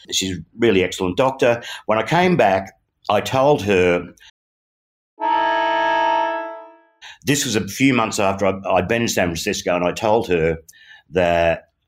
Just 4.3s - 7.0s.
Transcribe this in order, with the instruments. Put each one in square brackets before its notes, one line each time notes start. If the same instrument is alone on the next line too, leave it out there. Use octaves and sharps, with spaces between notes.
[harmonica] D#4 E4 A4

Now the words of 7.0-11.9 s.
this was a few months after I, had been in San Francisco, and I told her that